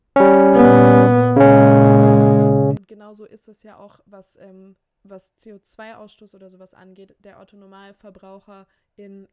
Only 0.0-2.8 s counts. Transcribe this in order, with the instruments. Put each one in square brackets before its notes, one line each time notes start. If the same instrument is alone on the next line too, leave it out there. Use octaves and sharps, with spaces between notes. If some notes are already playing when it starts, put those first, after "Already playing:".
[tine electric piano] G3 C#4
[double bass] A#2 B3
[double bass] A#2 G#3 [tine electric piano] C#3 C#4